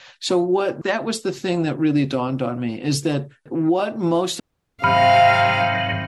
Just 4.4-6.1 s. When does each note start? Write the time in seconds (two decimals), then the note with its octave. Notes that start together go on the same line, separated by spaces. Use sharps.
4.84 G#2 C3 D#3 F#3 F5 B5 F6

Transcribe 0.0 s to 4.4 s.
So what that was the thing that really dawned on me is that what most